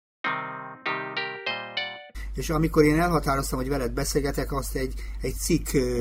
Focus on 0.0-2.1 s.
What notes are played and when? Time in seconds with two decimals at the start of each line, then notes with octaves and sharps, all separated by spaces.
0.24 C3 D#3 G3 C4 D#4
0.86 C3 D#3 G3 D#4 G4
1.17 G4 A#4
1.46 A#2 G3 C5 D#5
1.77 D5 F#5